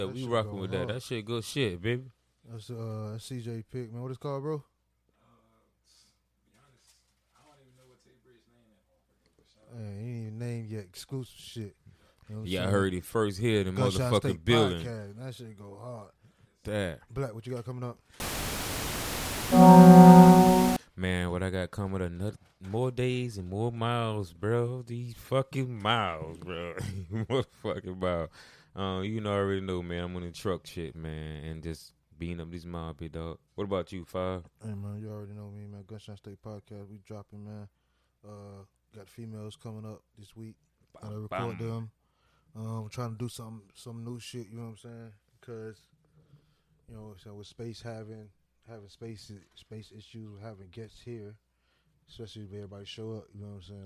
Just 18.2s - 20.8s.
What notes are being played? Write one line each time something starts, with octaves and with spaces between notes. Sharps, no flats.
F3 F#3 B3